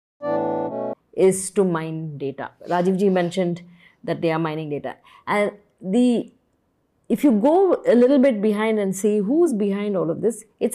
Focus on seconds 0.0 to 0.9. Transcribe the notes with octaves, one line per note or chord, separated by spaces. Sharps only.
A2 E3 B3 D4 D5
B2 A3 C#4